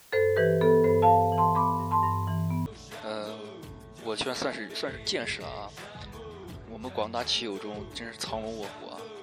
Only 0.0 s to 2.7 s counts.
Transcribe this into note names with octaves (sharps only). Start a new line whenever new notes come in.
G2 A4 C5
E3 G4 B4
B3 A4
G2 A4 C5
F5 A5
G2
E3
A5 C6
B3 B5 D6
G2
A5 C6
G2
E3
B3